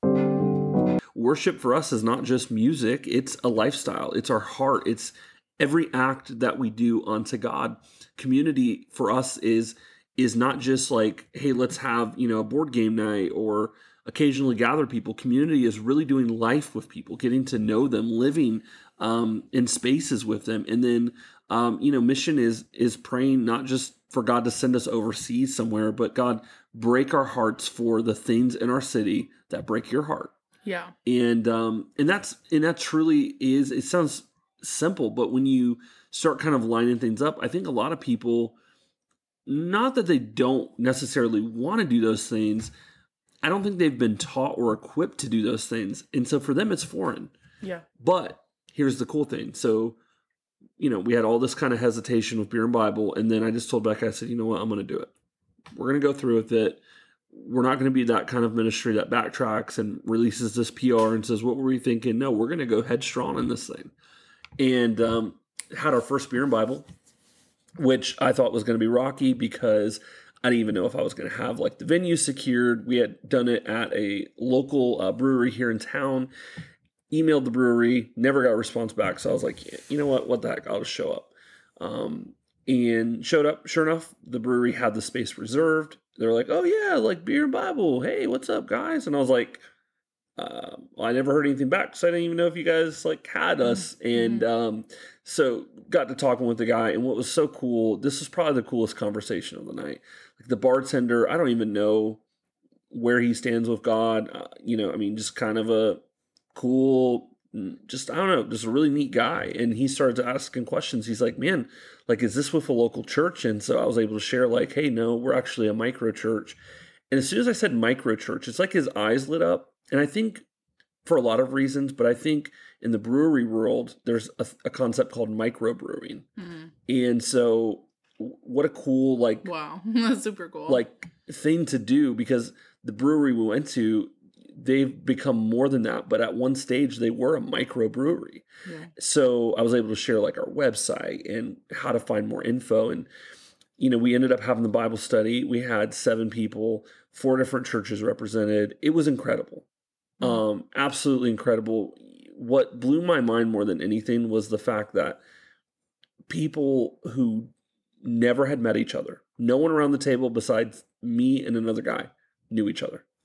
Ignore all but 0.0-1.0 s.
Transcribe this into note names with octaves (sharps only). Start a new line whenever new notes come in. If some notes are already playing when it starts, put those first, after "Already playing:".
D3 G3 C4 C5
D3 G3 C4
F#3 B3 D#4 B4